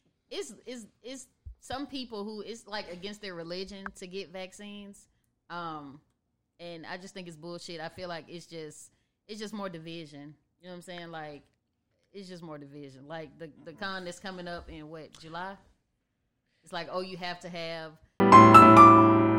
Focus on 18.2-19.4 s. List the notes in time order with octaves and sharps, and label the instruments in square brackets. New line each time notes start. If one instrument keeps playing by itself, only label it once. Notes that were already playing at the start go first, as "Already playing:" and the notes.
Already playing: [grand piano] A2 G3 B3
A2 C6
E6
A2
D6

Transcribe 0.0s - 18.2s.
it's it's it's some people who it's like against their religion to get vaccines. Um, and I just think it's bullshit. I feel like it's just it's just more division. You know what I'm saying? Like it's just more division. Like the the con that's coming up in what July. It's like oh you have to have